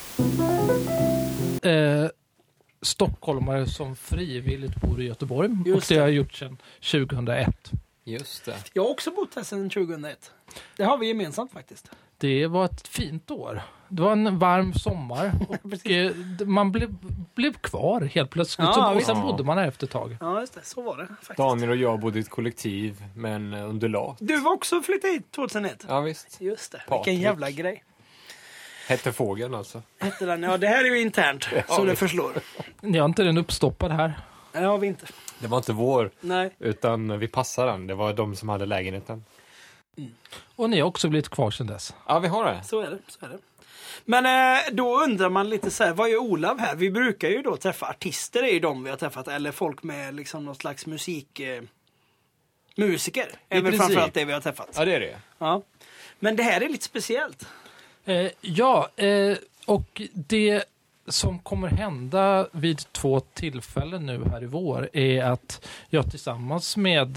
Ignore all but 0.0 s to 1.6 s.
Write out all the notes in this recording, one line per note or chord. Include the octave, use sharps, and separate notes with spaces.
C2 C3 F3 B3
E4
F4
C2 C3 F3 G#4
B4
E5
C2 C3 F3 E5
C3 F3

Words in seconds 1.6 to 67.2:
Eh, stockholmare som frivilligt bor i Göteborg. Just och det det. har jag gjort sedan 2001. Just det. Jag har också bott här sedan 2001. Det har vi gemensamt faktiskt. Det var ett fint år. Det var en varm sommar och eh, man blev, blev kvar helt plötsligt. Ja, Så- och visst. sen bodde man här efter ett tag. Ja, just det. Så var det faktiskt. Daniel och jag bodde i ett kollektiv med en eh, undulat. Du var också flyttade hit 2001. Ja visst. Just det. Patrik. Vilken jävla grej. Hette fågeln alltså. Hette den? Ja, det här är ju internt. så det förslår. Ni har inte den uppstoppad här? Det har vi inte. Det var inte vår, Nej. utan vi passade den. Det var de som hade lägenheten. Och ni har också blivit kvar sedan dess? Ja, vi har det. Så är det. Så är det. Men eh, då undrar man lite så här, vad gör Olav här? Vi brukar ju då träffa artister, är ju de vi har träffat, eller folk med liksom någon slags musik... Eh, musiker. är väl framförallt det vi har träffat. Ja, det är det. Ja. Men det här är lite speciellt. Eh, ja, eh, och det som kommer hända vid två tillfällen nu här i vår är att jag tillsammans med